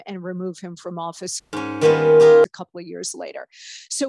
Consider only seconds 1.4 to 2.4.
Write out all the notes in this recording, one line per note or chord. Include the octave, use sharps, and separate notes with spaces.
G#2 C#4
D#3 G3 A#3 B3 C#4 F4
F4 G4 G#4 A#4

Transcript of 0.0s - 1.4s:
and remove him from office